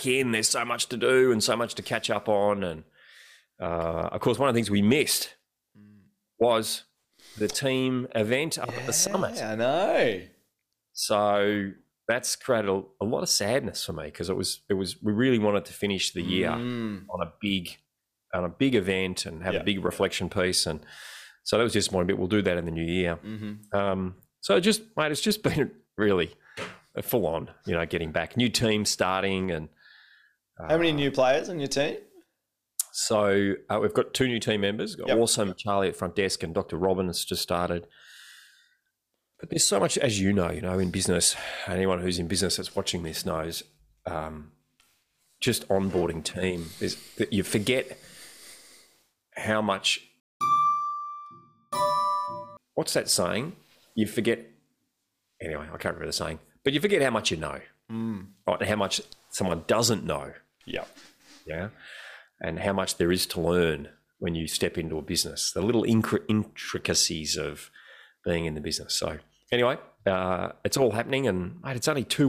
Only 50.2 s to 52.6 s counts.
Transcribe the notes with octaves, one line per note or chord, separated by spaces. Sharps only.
D6
D5 B5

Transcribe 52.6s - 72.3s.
What's that saying? You forget. Anyway, I can't remember the saying, but you forget how much you know, mm. right? And how much someone doesn't know Yeah. yeah, and how much there is to learn when you step into a business, the little intricacies of being in the business. So, anyway, uh, it's all happening, and mate, it's only two